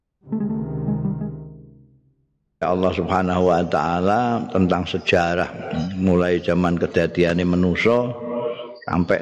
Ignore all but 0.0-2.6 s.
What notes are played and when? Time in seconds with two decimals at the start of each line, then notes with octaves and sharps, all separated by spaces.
0.24 C#2 C3 D#3
0.32 A3
0.40 G#3
0.50 A3
0.88 G#3
1.05 G3
1.21 G#3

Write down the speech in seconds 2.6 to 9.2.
Allah Subhanahu wa taala tentang sejarah mulai zaman kedadiane manusia sampai